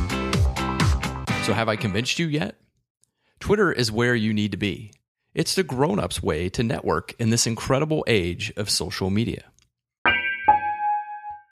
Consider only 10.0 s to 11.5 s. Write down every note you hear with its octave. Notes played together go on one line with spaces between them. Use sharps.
G6 B6 C#7 D7 E7 F7
G#5